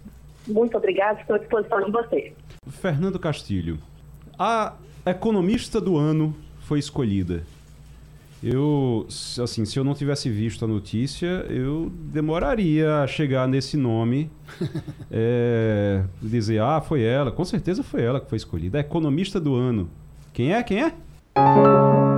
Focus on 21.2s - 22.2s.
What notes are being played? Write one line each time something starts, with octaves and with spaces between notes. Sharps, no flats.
C#3 G#5
A5
G#3 C#4
E6
C#3
G#3 C#4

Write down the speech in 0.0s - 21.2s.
Muito obrigado, estou à disposição de você. Fernando Castilho, a economista do ano foi escolhida. Eu, assim, se eu não tivesse visto a notícia, eu demoraria a chegar nesse nome, é, dizer, ah, foi ela. Com certeza foi ela que foi escolhida. A economista do ano. Quem é? Quem é?